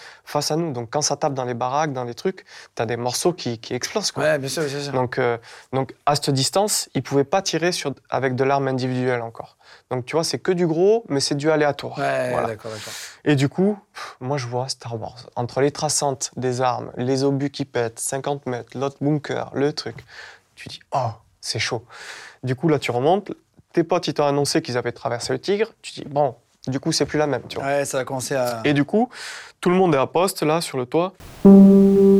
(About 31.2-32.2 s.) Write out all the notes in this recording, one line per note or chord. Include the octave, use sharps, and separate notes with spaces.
G3 G4